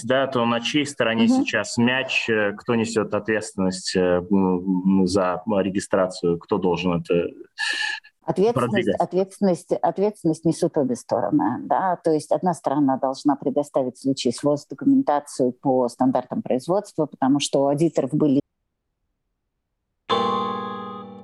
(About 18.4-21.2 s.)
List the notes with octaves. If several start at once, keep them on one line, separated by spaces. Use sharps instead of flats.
G2 A#2 A3 G#4 C6 C#6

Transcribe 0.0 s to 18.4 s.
да, то на чьей стороне угу. сейчас мяч, э, кто несет ответственность за регистрацию, кто должен это Ответственность, ответственность, ответственность несут обе стороны. Да? То есть одна сторона должна предоставить в случае СВОЗ документацию по стандартам производства, потому что у аудиторов были